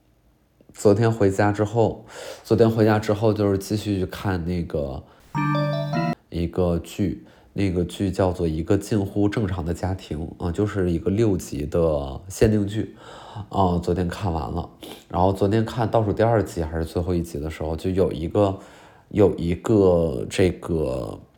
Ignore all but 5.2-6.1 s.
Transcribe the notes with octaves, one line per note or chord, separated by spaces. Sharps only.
D3 G3 D4 A#5
D5
E5
E3 A#3 E4 F5